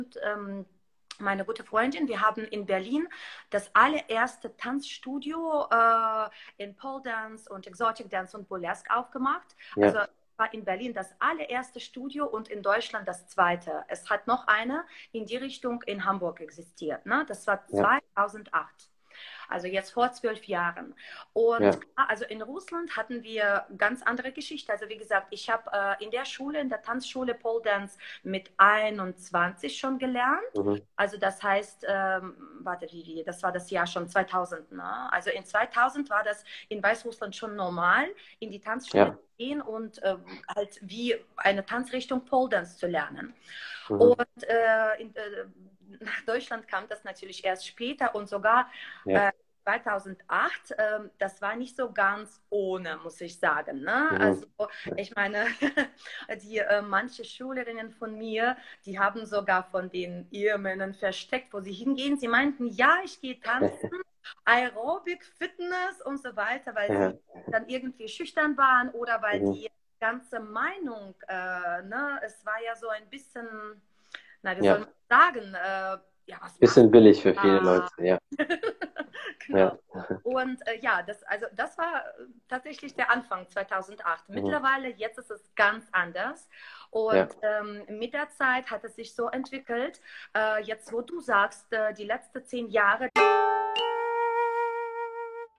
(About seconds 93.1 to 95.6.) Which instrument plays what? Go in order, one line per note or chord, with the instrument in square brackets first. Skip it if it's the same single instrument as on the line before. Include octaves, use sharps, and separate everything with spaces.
[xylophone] G#4 C7 [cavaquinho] A4 D5 G5
[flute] A#4 [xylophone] F7 F#7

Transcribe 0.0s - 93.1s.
und ähm, meine gute Freundin, wir haben in Berlin das allererste Tanzstudio äh, in Pole Dance und Exotic Dance und Burlesque aufgemacht. Ja. Also war in Berlin das allererste Studio und in Deutschland das zweite. Es hat noch eine in die Richtung in Hamburg existiert. Ne? Das war 2008. Ja also jetzt vor zwölf Jahren. Und ja. also in Russland hatten wir ganz andere Geschichte. Also wie gesagt, ich habe äh, in der Schule, in der Tanzschule Pole Dance mit 21 schon gelernt. Mhm. Also das heißt, ähm, warte, wie, wie, das war das Jahr schon 2000. Ne? Also in 2000 war das in Weißrussland schon normal, in die Tanzschule ja. zu gehen und äh, halt wie eine Tanzrichtung Pole Dance zu lernen. Mhm. Und äh, in, äh, nach Deutschland kam das natürlich erst später und sogar ja. äh, 2008, äh, das war nicht so ganz ohne, muss ich sagen. Ne? Mhm. Also ich meine, die äh, manche Schülerinnen von mir, die haben sogar von den Ehemännern versteckt, wo sie hingehen. Sie meinten, ja, ich gehe tanzen. Aerobic, Fitness und so weiter, weil ja. sie dann irgendwie schüchtern waren oder weil mhm. die ganze Meinung, äh, ne, es war ja so ein bisschen na, wie ja. soll man sagen, äh, ja, was Bisschen billig für viele. Leute, ja. genau. Ja. Und äh, ja, das, also das war tatsächlich der Anfang 2008. Mhm. Mittlerweile, jetzt ist es ganz anders. Und ja. ähm, mit der Zeit hat es sich so entwickelt, äh, jetzt wo du sagst, äh, die letzten zehn Jahre,